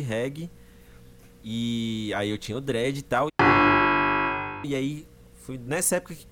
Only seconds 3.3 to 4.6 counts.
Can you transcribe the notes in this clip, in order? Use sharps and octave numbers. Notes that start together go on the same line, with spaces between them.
G1